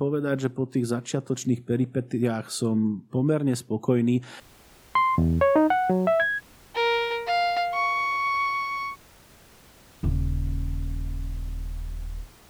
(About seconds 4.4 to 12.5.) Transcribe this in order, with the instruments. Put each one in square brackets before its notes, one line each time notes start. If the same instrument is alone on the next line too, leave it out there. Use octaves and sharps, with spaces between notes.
[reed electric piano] C6
E2
C#5
D#4
F#5
F#3
E5
G#6
[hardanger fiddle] A#4
F5
C#6
[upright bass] D#1 C#3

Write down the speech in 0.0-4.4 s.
povedať, že po tých začiatočných peripetiách som pomerne spokojný,